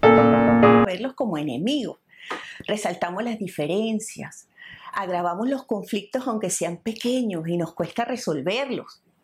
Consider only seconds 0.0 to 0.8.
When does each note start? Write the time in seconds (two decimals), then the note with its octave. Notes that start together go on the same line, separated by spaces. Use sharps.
0.03 A#2 A4
0.18 A#2
0.33 A#2
0.48 A#2
0.63 A#2 G#4